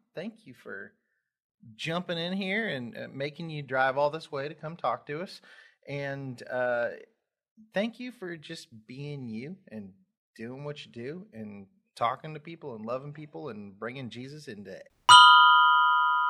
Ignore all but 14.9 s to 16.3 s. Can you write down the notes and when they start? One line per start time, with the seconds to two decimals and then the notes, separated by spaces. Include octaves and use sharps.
15.09 B5 D#6 F6 F#7 G7